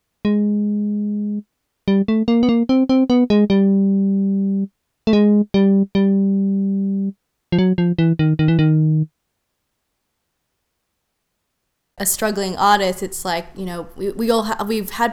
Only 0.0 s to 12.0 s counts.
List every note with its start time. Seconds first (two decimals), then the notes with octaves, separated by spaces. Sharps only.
0.25 G#3
1.88 G3
2.08 A3
2.28 A#3
2.43 B3
2.49 A#3
2.69 C4
2.89 C4
3.10 B3
3.30 G#3
3.50 G3
5.07 A3
5.13 G#3
5.54 G3
5.95 G3
7.52 F3
7.59 F#3
7.78 F3
7.99 E3
8.19 D#3
8.39 D#3
8.48 E3
8.59 D#3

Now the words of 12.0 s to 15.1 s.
a struggling artist, it's like, you know, we, we all ha- we've had